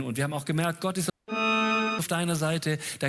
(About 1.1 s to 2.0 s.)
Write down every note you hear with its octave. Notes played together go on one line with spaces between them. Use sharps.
A3 D#6